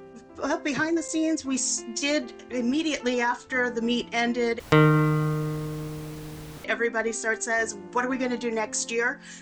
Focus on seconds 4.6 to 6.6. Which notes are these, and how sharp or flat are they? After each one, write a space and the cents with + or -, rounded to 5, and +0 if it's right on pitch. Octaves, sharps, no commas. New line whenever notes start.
D#3 -25